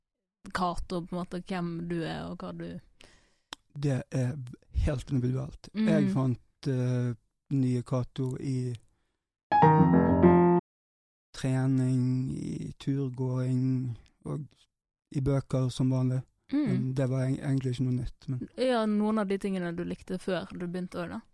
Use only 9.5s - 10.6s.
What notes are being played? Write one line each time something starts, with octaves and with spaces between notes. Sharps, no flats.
G#5
D#3 A#5
F2
F1
F1
F3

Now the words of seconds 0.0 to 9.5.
Cato, på en måte, hvem du er og hva du Det er helt individuelt. Mm. Jeg fant uh, nye Cato i